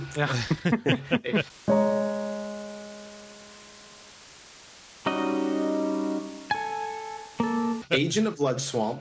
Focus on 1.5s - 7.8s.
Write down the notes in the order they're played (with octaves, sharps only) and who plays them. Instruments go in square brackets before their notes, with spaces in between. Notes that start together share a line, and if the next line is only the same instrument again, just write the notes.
[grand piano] G#3 C#5 A#5
[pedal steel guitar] G3 C#4 D#4 F#4 D#5
A4 G#5
A#3 A4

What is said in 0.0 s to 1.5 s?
yeah,